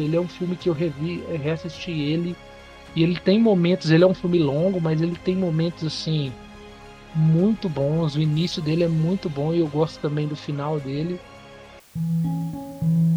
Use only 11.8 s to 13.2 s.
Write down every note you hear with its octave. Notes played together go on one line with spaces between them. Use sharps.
E3
C#4
C#4
E3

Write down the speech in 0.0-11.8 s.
Ele é um filme que eu revi, reassisti ele. E ele tem momentos, ele é um filme longo, mas ele tem momentos assim muito bons. O início dele é muito bom e eu gosto também do final dele.